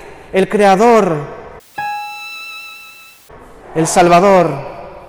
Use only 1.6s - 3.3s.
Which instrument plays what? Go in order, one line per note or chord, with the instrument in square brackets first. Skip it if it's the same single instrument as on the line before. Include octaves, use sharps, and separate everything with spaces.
[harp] G#5 [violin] E6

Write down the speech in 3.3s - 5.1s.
el Salvador,